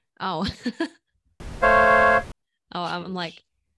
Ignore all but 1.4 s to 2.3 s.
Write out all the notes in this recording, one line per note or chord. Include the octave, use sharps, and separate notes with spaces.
A3 C5 C#5 F5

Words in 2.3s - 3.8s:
I'm like,